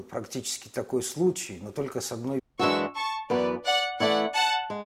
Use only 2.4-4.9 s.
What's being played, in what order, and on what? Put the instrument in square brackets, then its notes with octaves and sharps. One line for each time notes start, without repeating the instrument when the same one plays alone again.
[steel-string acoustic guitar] F#2 E3 G#3 D4 F#4 [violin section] C#6 E6
[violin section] A5 C#6
[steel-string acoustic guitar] F#2 E3 B3 [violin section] B4 D5
[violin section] D5 F#5
[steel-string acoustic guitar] E3 A3 C#4 E4 [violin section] D5 F#5
[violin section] F#5 A5
[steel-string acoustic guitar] G#3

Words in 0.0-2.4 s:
практически такой случай, но только с одной